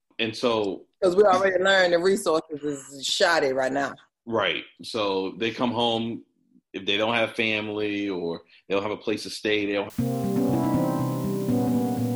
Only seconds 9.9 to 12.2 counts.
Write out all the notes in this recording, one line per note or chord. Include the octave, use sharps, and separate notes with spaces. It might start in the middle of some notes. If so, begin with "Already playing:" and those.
C3 A#3 C4
G3
B3 C#4
C3 E4
D#4
E3 C4 D4
C3
G3
A#2 B3 C#4
B3
A#3
A#2 B3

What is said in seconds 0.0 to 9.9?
And so, Because we already learned the resources is shoddy right now. right. So they come home if they don't have family or they don't have a place to stay, they don't